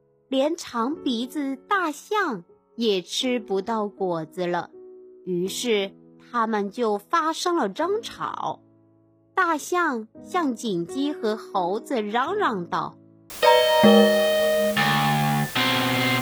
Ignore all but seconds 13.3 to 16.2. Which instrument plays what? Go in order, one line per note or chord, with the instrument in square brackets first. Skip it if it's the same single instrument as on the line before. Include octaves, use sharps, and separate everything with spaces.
[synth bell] B4 D5 A#5 [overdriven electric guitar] D#5
[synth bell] G#3 A#4 G7
[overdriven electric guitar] D2 [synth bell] A6
[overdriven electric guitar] B2 C4